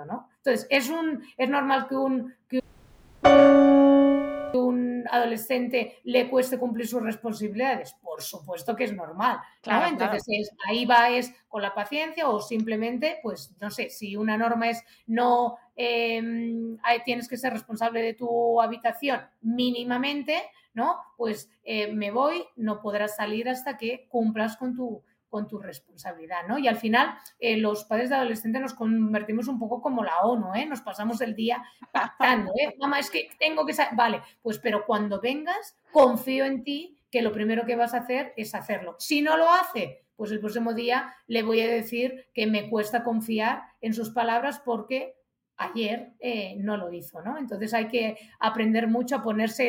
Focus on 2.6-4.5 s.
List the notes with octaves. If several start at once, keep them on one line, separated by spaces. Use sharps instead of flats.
C#4 C#5 D5 F#5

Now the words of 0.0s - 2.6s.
¿no? Entonces, ¿es, un, ¿es normal que un, que